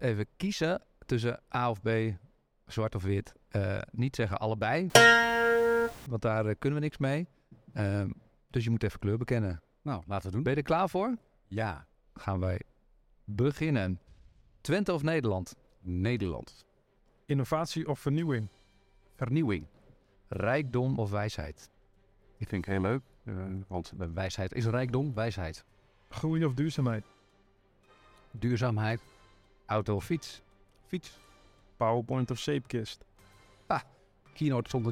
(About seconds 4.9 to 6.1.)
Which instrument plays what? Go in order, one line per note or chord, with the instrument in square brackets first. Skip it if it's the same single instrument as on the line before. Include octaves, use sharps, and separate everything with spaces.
[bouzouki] A#3 A#4